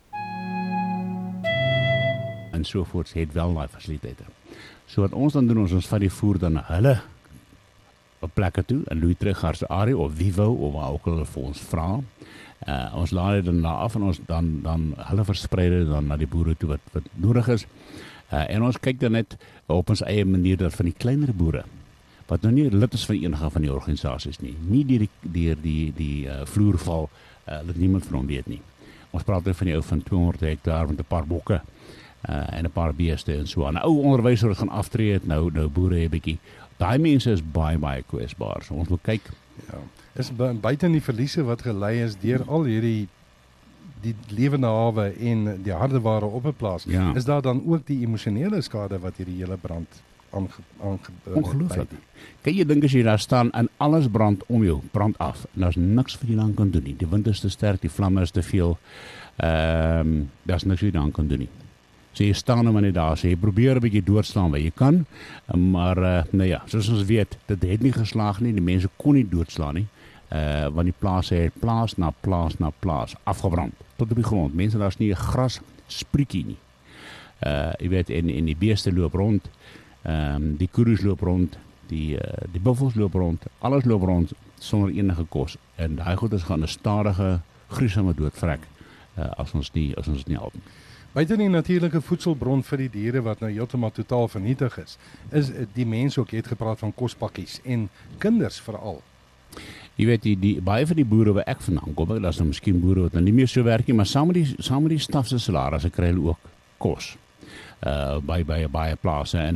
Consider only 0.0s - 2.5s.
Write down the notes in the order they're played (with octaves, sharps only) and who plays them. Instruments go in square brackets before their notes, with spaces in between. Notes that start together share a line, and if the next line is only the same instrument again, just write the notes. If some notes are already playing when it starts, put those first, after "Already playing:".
[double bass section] A2 F#3 [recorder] G#5
[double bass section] F#2 A2 C3 [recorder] E5